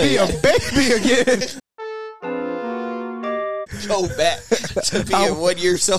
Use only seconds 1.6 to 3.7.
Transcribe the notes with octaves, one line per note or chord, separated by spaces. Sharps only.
A4
F3 C4 D4 F4 G#4 B4 A5
A#3 F#4
G4 D#5 D6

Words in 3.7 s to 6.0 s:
go back to being one year so.